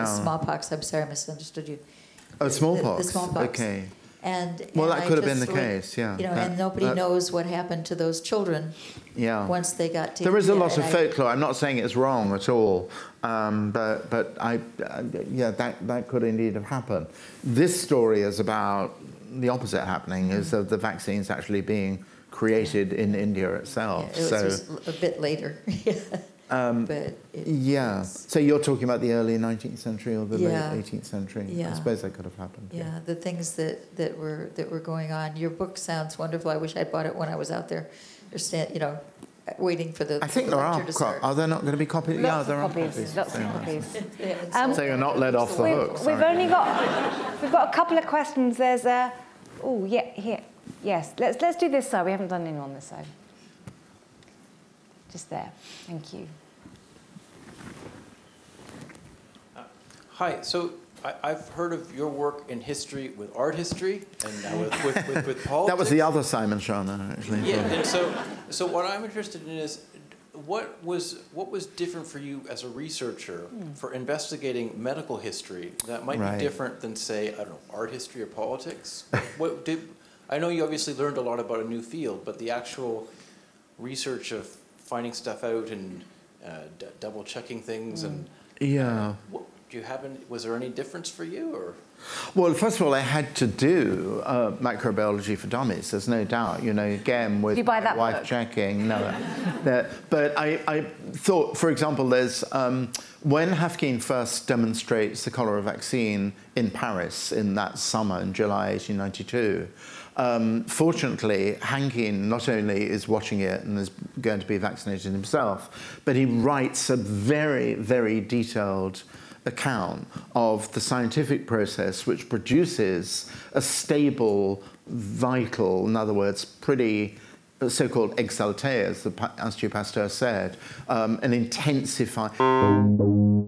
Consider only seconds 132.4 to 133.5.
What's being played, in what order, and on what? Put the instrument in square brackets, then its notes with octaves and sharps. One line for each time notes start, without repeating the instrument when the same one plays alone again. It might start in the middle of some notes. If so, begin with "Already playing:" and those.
Already playing: [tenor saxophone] C3
[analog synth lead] G#2
G#2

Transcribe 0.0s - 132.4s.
smallpox. I'm sorry. I misunderstood you. Oh, smallpox. The, the smallpox. Okay. And, well, and that could have been the case, yeah. You know, that, and nobody that, knows what happened to those children. Yeah. Once they got taken. There is a lot of I, folklore. I'm not saying it's wrong at all, um, but but I, uh, yeah, that that could indeed have happened. This story is about the opposite happening: is of the vaccines actually being created in India itself. Yeah, it was so a bit later. Um, but yeah. So you're talking about the early 19th century or the yeah. late 18th century. Yeah. I suppose that could have happened. Yeah, yeah, the things that, that were that were going on. Your book sounds wonderful. I wish I'd bought it when I was out there. You know, waiting for the. I think the there are. Co- are there not going to be copies? Lots yeah, there are copies. Lots of copies. um, so you're not let off the we've, hook. We've only got we've got a couple of questions. There's a oh yeah here yes let's let's do this side. We haven't done any on this side. Just there. Thank you. Hi. So I, have heard of your work in history with art history and now with, with, with, with politics. that was the other Simon Schama, actually. Yeah. and so, so what I'm interested in is what was what was different for you as a researcher mm. for investigating medical history that might right. be different than say I don't know art history or politics. what did I know you obviously learned a lot about a new field, but the actual research of finding stuff out and uh, d- double checking things mm. and yeah. What, do you have any, was there any difference for you or? Well, first of all, I had to do uh, microbiology for dummies. There's no doubt. You know, again with you buy that wife book? checking. No, but I, I, thought, for example, there's um, when Haffkine first demonstrates the cholera vaccine in Paris in that summer in July 1892. Um, fortunately, Haffkine not only is watching it and is going to be vaccinated himself, but he writes a very, very detailed account of the scientific process which produces a stable, vital, in other words, pretty so-called exalté, as the Institut Pasteur said, um, an intensify.